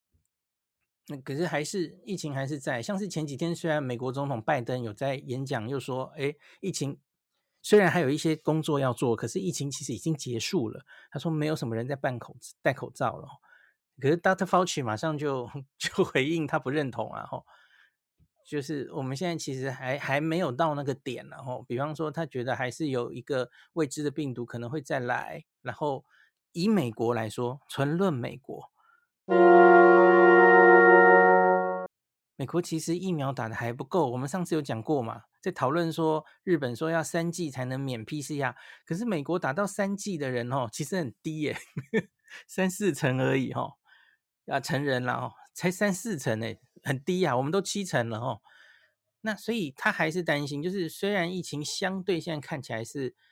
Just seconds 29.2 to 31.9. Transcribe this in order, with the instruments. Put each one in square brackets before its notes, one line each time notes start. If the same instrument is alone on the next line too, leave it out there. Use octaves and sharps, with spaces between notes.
[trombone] F#3 [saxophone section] F4 [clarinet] A#4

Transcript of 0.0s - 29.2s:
那可是还是疫情还是在，像是前几天虽然美国总统拜登有在演讲，又说，哎，疫情虽然还有一些工作要做，可是疫情其实已经结束了。他说没有什么人在办口戴口罩了。可是 Dr. Fauci 马上就 就回应他不认同啊，吼，就是我们现在其实还还没有到那个点，然后比方说他觉得还是有一个未知的病毒可能会再来，然后以美国来说，纯论美国。